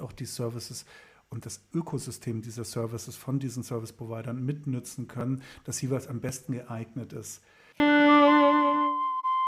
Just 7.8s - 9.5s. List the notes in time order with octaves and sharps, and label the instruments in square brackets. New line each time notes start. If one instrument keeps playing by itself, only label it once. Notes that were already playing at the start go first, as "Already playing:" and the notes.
Already playing: [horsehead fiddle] D4
[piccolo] F#6
D6
C6
C6